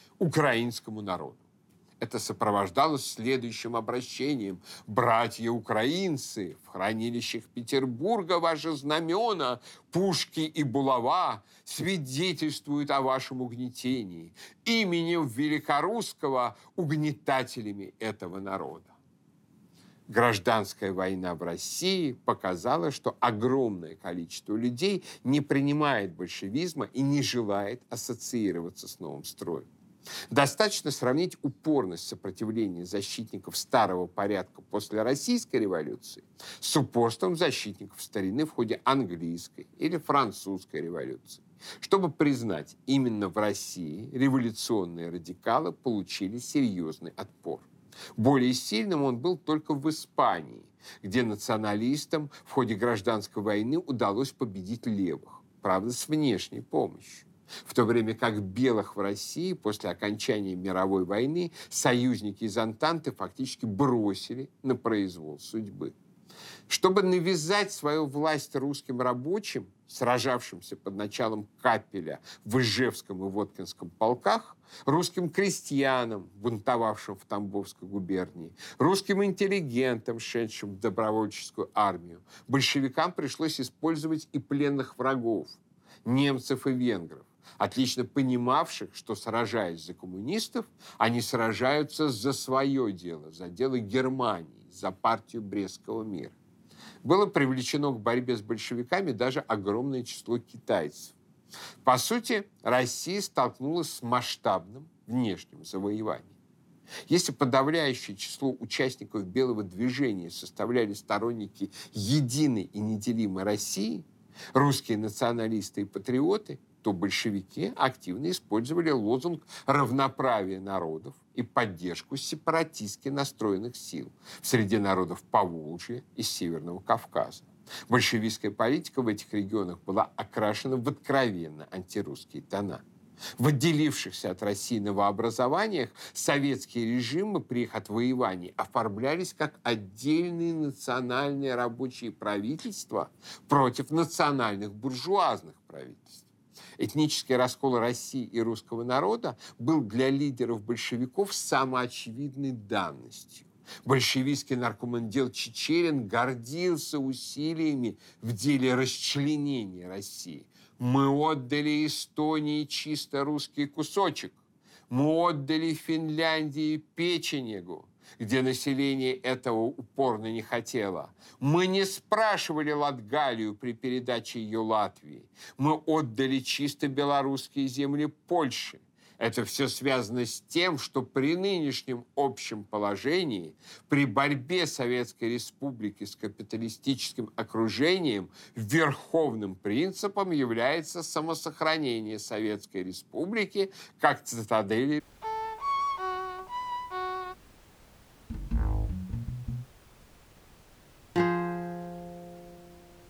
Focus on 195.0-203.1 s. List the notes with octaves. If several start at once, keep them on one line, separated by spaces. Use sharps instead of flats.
A4
C#6
F#4
B5
F#4
F#1 D#4
G#1 D2
F2 F#3
F#2 A#2
B2
B2
F3 G#4 C5